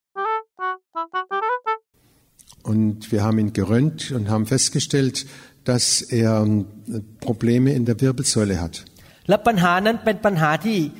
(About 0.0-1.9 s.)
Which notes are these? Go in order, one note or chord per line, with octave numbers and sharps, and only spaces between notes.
G4
A4
F#4
E4
F#4
G4
A4
B4
A4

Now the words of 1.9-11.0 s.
Und wir haben ihn gerönt und haben festgestellt, dass er ähm, Probleme in der Wirbelsäule hat. และปัญหานั้นเป็นปัญหาที่